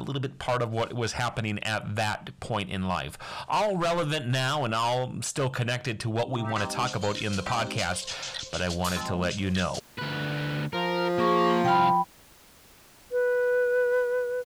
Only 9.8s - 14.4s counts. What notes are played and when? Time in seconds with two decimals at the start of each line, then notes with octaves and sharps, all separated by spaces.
9.98 D2 B4
10.73 F3 A#4
11.18 A#3 G#4 C#6
11.65 C2 F5 G5 B5
13.12 B4